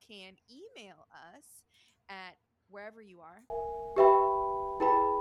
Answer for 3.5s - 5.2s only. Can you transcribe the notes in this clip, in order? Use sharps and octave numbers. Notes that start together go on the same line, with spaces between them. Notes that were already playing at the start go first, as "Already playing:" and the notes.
Already playing: A#4 E5 G#5
G4 B4 E5 G5 B5
E4 G#4 B4 G5 B5